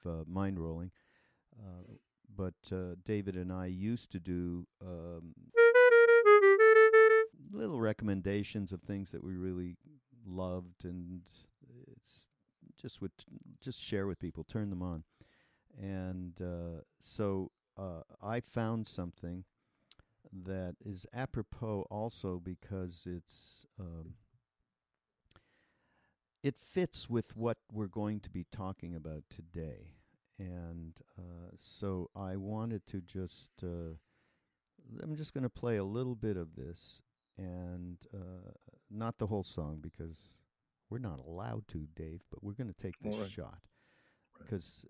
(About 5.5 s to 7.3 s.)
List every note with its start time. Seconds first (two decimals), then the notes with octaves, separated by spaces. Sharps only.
5.57 A#4
5.74 B4
5.91 A#4
6.07 A#4
6.25 G#4
6.42 G4
6.59 A4
6.75 A4
6.93 A4
7.09 A4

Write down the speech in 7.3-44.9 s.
little recommendations of things that we really loved, and it's just would just share with people, turn them on, and uh, so I found something that is apropos also because it's um, it fits with what we're going to be talking about today, and uh, so I wanted to just uh, I'm just going to play a little bit of this and uh, not the whole song because we're not allowed to, Dave, but we're going to take this right. shot because